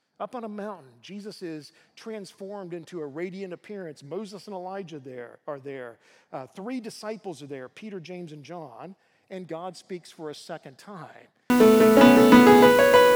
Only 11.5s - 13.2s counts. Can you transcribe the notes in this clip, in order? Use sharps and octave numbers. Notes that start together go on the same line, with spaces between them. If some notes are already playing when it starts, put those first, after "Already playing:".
Already playing: B3
A3
A3
C#4
B3
A3
B3
G#4
B4
C#5
B4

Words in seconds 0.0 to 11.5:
Up on a mountain, Jesus is transformed into a radiant appearance. Moses and Elijah there are there. Uh, three disciples are there, Peter, James, and John, and God speaks for a second time.